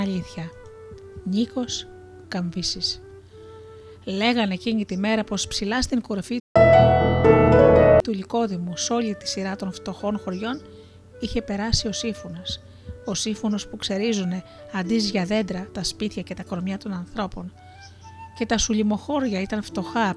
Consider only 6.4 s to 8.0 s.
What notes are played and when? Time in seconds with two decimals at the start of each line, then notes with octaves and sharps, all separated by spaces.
6.56 E1 E5
6.73 F#5
6.79 E1
7.01 E1
7.24 D#2 A4
7.47 E1 B4
7.59 C#5
7.69 E1
7.76 D#5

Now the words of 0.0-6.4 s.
αλήθεια. Νίκος Καμβίσης. Λέγανε εκείνη τη μέρα πως ψηλά στην κορυφή